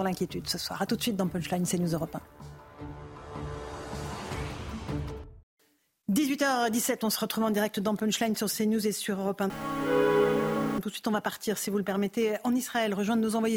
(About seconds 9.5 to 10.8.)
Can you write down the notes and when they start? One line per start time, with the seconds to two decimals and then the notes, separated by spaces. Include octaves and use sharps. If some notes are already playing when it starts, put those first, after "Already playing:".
Already playing: D#3 A3 C#4
9.81 G#4 B4